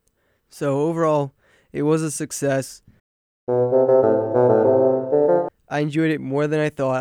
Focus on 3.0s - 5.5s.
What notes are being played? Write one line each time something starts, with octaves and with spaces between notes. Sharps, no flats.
B2
C3
C3
A2
B2
A2
C3
D3
F3